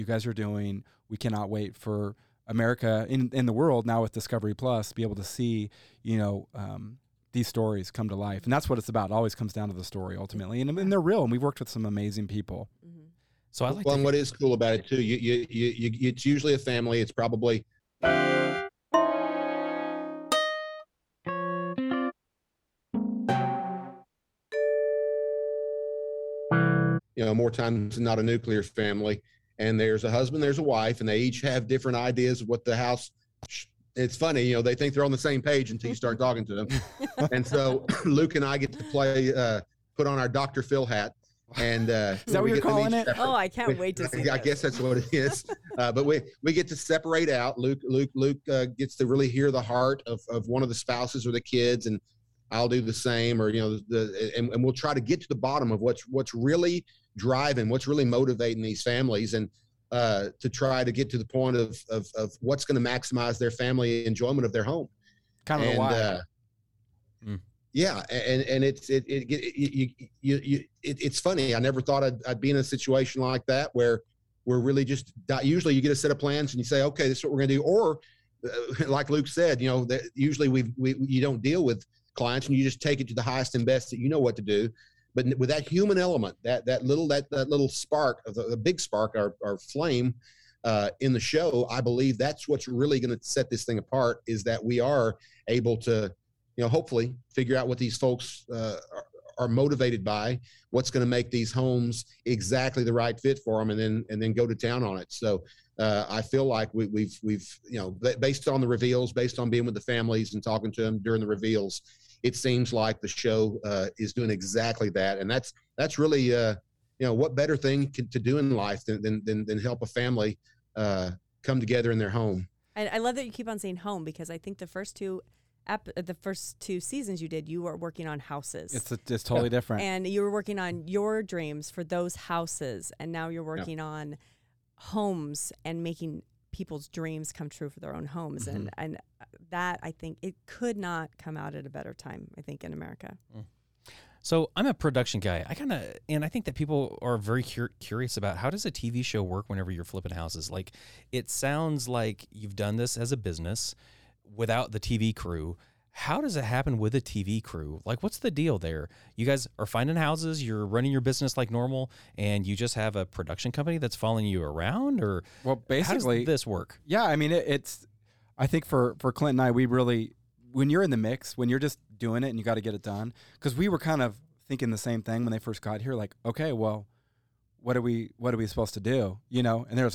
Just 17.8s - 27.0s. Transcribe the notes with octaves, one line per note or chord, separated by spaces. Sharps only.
D3 F3 C4 G4 E5 F5 F#6
F3 C#4 D#4 E4 E5 C6
D#5
F3 C#5
C4
F4 D5
G#3 A#3 C4
C3 F#3 G5
A4 D5
C2 E3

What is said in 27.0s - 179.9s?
you know, more times than not a nuclear family. And there's a husband, there's a wife, and they each have different ideas of what the house. It's funny, you know, they think they're on the same page until you start talking to them. and so Luke and I get to play, uh, put on our Dr. Phil hat. And uh, Is that what you're get to meet calling it? separate. Oh, I can't wait to see. I this. guess that's what it is. Uh, but we we get to separate out. Luke Luke Luke uh, gets to really hear the heart of, of one of the spouses or the kids, and I'll do the same. Or you know, the and, and we'll try to get to the bottom of what's what's really driving, what's really motivating these families, and uh, to try to get to the point of of, of what's going to maximize their family enjoyment of their home Kind of and, a why. uh, Mm. Yeah, and and it's it it, it you, you, you it, it's funny. I never thought I'd, I'd be in a situation like that where we're really just usually you get a set of plans and you say, okay, this is what we're going to do, or uh, like Luke said, you know, that usually we we you don't deal with clients and you just take it to the highest and best that you know what to do. But with that human element, that that little that that little spark of the, the big spark, our our flame, uh, in the show, I believe that's what's really going to set this thing apart is that we are able to, you know, hopefully figure out what these folks uh, are, are motivated by, what's going to make these homes exactly the right fit for them, and then and then go to town on it. So uh, I feel like we, we've we've you know based on the reveals, based on being with the families and talking to them during the reveals, it seems like the show uh, is doing exactly that, and that's that's really uh, you know what better thing to do in life than than than, than help a family uh, come together in their home. And I love that you keep on saying home because I think the first two, ep- uh, the first two seasons you did, you were working on houses. it's, it's totally different. and you were working on your dreams for those houses and now you're working on homes and making people's dreams come true for their own homes and mm-hmm. and uh, that I think it could not come out at a better time I think in America. Mm. So I'm a production guy. I kind of, and I think that people are very cur- curious about how does a TV show work whenever you're flipping houses. Like, it sounds like you've done this as a business without the TV crew. How does it happen with a TV crew? Like, what's the deal there? You guys are finding houses, you're running your business like normal, and you just have a production company that's following you around, or well, how basically, does this work? Yeah, I mean, it, it's. I think for for Clint and I, we really when you're in the mix, when you're just doing it and you got to get it done, because we were kind of thinking the same thing when they first got here. Like, okay, well, what are we what are we supposed to do? You know, and there's